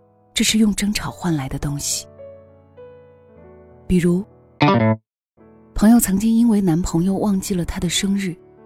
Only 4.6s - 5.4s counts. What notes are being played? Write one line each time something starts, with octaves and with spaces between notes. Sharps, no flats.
D3
G3
A#2
A2